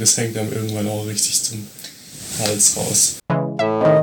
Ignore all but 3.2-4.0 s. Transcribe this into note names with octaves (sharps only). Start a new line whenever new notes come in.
C#3 E3 G#3
A2 E5
C3 D#3 D#5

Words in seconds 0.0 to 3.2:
Das hängt einem irgendwann auch richtig zum Hals raus.